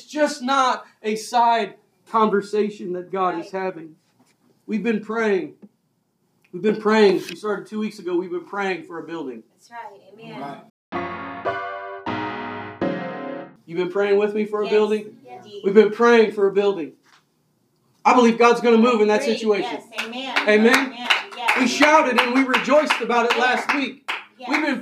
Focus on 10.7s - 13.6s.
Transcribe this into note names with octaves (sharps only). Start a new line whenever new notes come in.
A1 F#2 F3 F4 C#6 B6
G4 B4 D5 F5 C#6 F#6
B1 G#2 D#4 A#5
D3 E3 F#3 G#3 A#3 C4